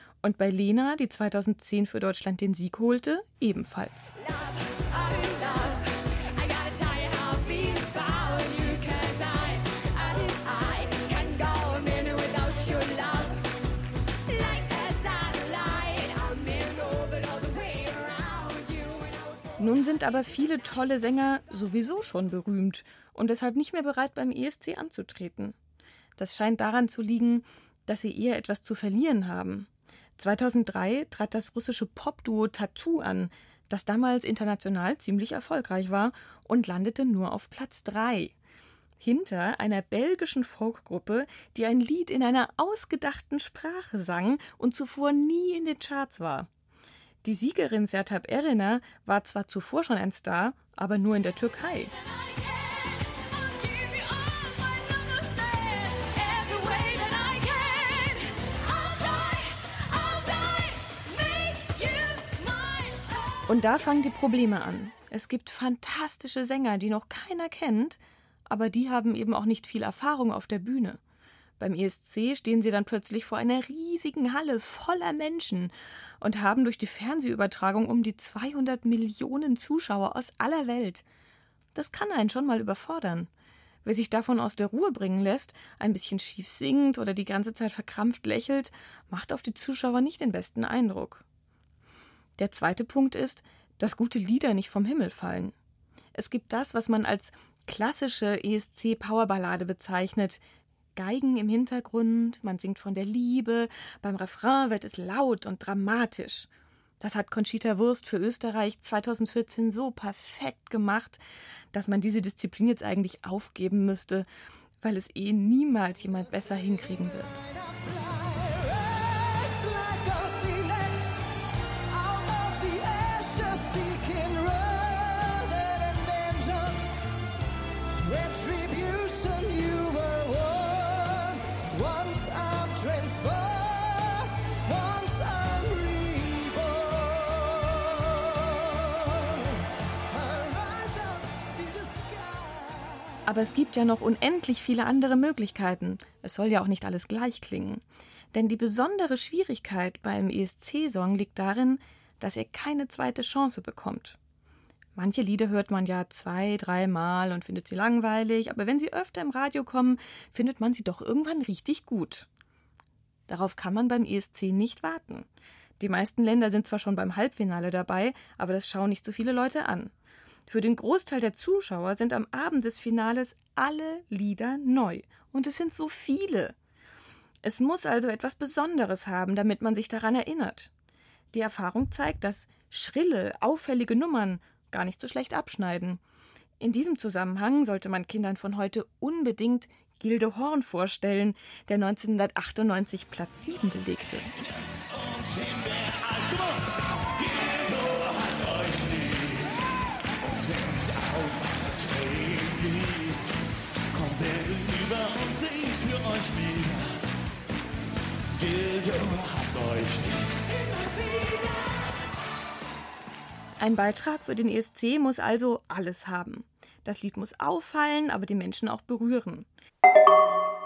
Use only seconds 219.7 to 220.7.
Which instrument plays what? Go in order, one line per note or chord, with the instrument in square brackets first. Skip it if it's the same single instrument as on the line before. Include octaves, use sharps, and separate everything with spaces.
[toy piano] F#5
D#5
C#6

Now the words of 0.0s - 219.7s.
Und bei Lena, die 2010 für Deutschland den Sieg holte, ebenfalls. Nun sind aber viele tolle Sänger sowieso schon berühmt und deshalb nicht mehr bereit, beim ESC anzutreten. Das scheint daran zu liegen, dass sie eher etwas zu verlieren haben. 2003 trat das russische Popduo Tattoo an, das damals international ziemlich erfolgreich war und landete nur auf Platz 3. Hinter einer belgischen Folkgruppe, die ein Lied in einer ausgedachten Sprache sang und zuvor nie in den Charts war. Die Siegerin Sertab Erener war zwar zuvor schon ein Star, aber nur in der Türkei. Und da fangen die Probleme an. Es gibt fantastische Sänger, die noch keiner kennt, aber die haben eben auch nicht viel Erfahrung auf der Bühne. Beim ESC stehen sie dann plötzlich vor einer riesigen Halle voller Menschen und haben durch die Fernsehübertragung um die 200 Millionen Zuschauer aus aller Welt. Das kann einen schon mal überfordern. Wer sich davon aus der Ruhe bringen lässt, ein bisschen schief singt oder die ganze Zeit verkrampft lächelt, macht auf die Zuschauer nicht den besten Eindruck. Der zweite Punkt ist, dass gute Lieder nicht vom Himmel fallen. Es gibt das, was man als klassische ESC-Powerballade bezeichnet. Geigen im Hintergrund, man singt von der Liebe, beim Refrain wird es laut und dramatisch. Das hat Conchita Wurst für Österreich 2014 so perfekt gemacht, dass man diese Disziplin jetzt eigentlich aufgeben müsste, weil es eh niemals jemand besser hinkriegen wird. Aber es gibt ja noch unendlich viele andere Möglichkeiten. Es soll ja auch nicht alles gleich klingen. Denn die besondere Schwierigkeit beim ESC-Song liegt darin, dass er keine zweite Chance bekommt. Manche Lieder hört man ja zwei, dreimal und findet sie langweilig, aber wenn sie öfter im Radio kommen, findet man sie doch irgendwann richtig gut. Darauf kann man beim ESC nicht warten. Die meisten Länder sind zwar schon beim Halbfinale dabei, aber das schauen nicht so viele Leute an. Für den Großteil der Zuschauer sind am Abend des Finales alle Lieder neu. Und es sind so viele. Es muss also etwas Besonderes haben, damit man sich daran erinnert. Die Erfahrung zeigt, dass schrille, auffällige Nummern gar nicht so schlecht abschneiden. In diesem Zusammenhang sollte man Kindern von heute unbedingt Gilde Horn vorstellen, der 1998 Platz 7 belegte. Euch wieder. Dildo habt euch nie. Ein Beitrag für den ESC muss also alles haben. Das Lied muss auffallen, aber die Menschen auch berühren.